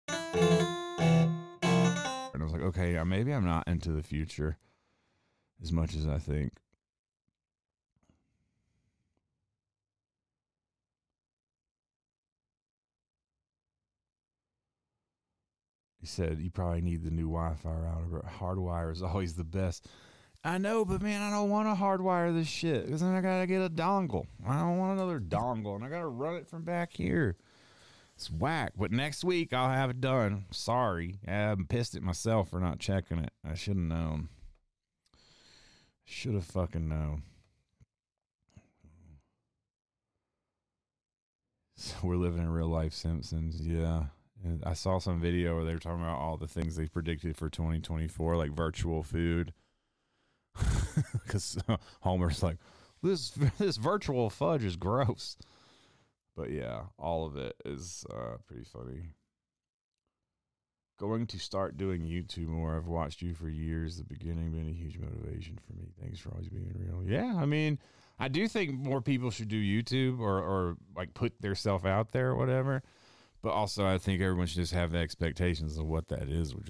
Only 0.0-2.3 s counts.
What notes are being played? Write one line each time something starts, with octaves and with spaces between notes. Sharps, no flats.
D4
E4
F2 E3
F4
E4
F4
E2 C3 E3
C2 C3 F3 E4
D4
D4
C4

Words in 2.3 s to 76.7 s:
And I was like, okay, maybe I'm not into the future as much as I think. He said, You probably need the new Wi Fi router, but hardwire is always the best. I know, but man, I don't want to hardwire this shit because then I got to get a dongle. I don't want another dongle and I got to run it from back here. It's whack. But next week I'll have it done. Sorry. I'm pissed at myself for not checking it. I should have known. Should have fucking known. So we're living in real life Simpsons. Yeah. And I saw some video where they were talking about all the things they predicted for 2024, like virtual food. Because Homer's like, this this virtual fudge is gross. But yeah, all of it is uh, pretty funny. Going to start doing YouTube more. I've watched you for years. The beginning been a huge motivation for me. Thanks for always being real. Yeah, I mean, I do think more people should do YouTube or or like put their self out there or whatever. But also, I think everyone should just have the expectations of what that is, which